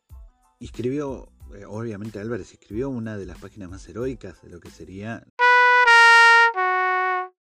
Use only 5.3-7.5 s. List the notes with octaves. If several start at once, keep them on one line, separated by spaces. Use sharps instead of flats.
B4
A#4
F#4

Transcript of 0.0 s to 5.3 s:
escribió, eh, obviamente Álvarez escribió una de las páginas más heroicas de lo que serían